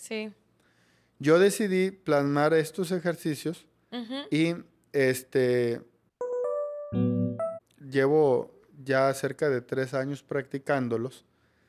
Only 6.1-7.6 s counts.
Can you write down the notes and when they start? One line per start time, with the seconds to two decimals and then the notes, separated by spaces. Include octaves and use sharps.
6.21 B4
6.33 B4
6.44 D5
6.92 A2 F#3 B3
7.39 E5